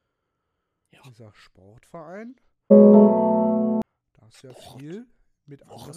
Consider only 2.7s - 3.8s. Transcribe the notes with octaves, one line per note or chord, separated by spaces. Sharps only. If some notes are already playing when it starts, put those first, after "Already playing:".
Already playing: B2 F#3 G#3
A3